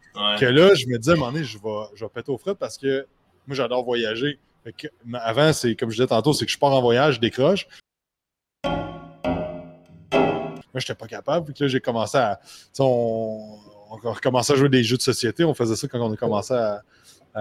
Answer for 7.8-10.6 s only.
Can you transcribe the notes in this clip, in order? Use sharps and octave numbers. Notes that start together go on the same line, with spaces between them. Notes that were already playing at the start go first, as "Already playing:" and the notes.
C#4 F4
F2
A#3 C4 C#4 E4 G4 G#4